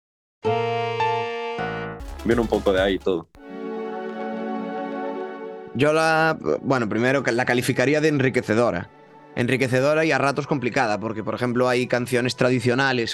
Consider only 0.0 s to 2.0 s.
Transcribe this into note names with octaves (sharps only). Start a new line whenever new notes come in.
A#2 A#3 A4
A5
A1 F#5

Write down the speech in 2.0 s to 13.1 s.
viene un poco de ahí todo. Yo la, bueno, primero la calificaría de enriquecedora. enriquecedora y a ratos complicada, porque por ejemplo hay canciones tradicionales